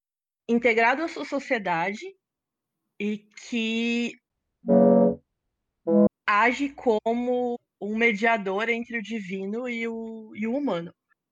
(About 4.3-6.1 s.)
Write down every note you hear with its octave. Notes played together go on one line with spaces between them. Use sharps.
E2 C#3 F#3 A#3
E3 G#3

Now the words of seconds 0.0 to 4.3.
integrado à sua sociedade, e que